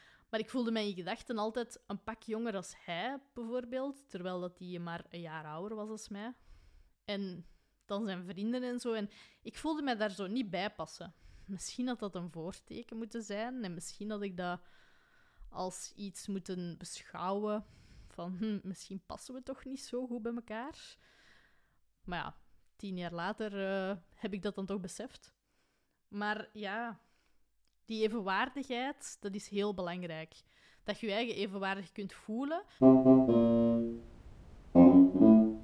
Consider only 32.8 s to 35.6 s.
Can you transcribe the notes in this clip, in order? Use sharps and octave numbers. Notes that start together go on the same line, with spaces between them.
C3
C3
A#2
F2
F#2
F#2
A2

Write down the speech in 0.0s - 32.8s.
Maar ik voelde mij in gedachten altijd een pak jonger als hij, bijvoorbeeld. Terwijl dat hij maar een jaar ouder was als mij. En dan zijn vrienden en zo. En ik voelde mij daar zo niet bij passen. Misschien had dat een voorteken moeten zijn. En misschien had ik dat als iets moeten beschouwen. Van, hm, misschien passen we toch niet zo goed bij elkaar. Maar ja, tien jaar later uh, heb ik dat dan toch beseft. Maar ja, die evenwaardigheid, dat is heel belangrijk. Dat je je eigen evenwaardig kunt voelen,